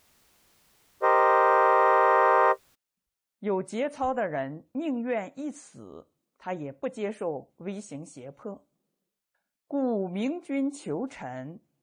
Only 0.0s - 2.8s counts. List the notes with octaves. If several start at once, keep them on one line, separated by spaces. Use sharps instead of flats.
G4 A#4 C5 D#5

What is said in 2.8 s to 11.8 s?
有节操的人宁愿一死，他也不接受威刑胁迫。故明君求臣，